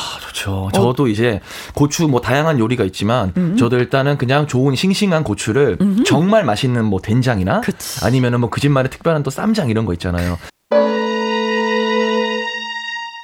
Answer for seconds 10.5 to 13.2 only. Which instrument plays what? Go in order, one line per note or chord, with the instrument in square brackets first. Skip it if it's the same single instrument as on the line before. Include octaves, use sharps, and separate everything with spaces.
[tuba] A3 [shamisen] C#4 D5 [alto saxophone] B4 [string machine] A#5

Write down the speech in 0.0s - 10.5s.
좋죠. 저도 어. 이제 고추 뭐 다양한 요리가 있지만 음 저도 일단은 그냥 좋은 싱싱한 고추를 음 정말 맛있는 뭐 된장이나 그치. 아니면은 뭐그 집만의 특별한 또 쌈장 이런 거 있잖아요.